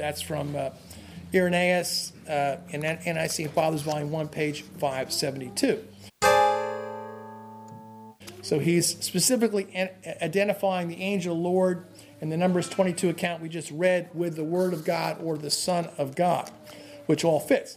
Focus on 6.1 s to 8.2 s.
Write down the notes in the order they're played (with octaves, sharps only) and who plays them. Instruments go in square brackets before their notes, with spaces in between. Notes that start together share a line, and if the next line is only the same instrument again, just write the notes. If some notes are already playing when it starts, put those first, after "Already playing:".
[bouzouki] A2 G#5 A5 [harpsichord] G#4 C5 D5